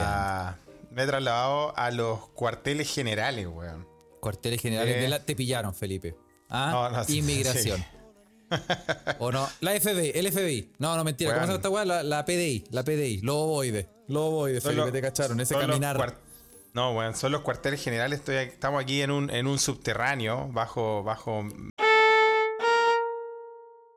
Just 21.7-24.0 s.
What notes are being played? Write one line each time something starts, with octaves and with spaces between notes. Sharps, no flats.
A4
A#4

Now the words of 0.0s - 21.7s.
a, me he trasladado a los cuarteles generales, weón. Cuarteles generales Eh. de la... Te pillaron, Felipe. ¿Ah? No, no, sí, Inmigración. sí. ¿O no? La FBI, el FBI. No, no, mentira. ¿Cómo se llama esta weá? La, PDI, la PDI. Loboide. Loboide, Felipe, los- te cacharon. Ese caminar. No, bueno, son los cuarteles generales. Estoy, estamos aquí en un, en un subterráneo, bajo, bajo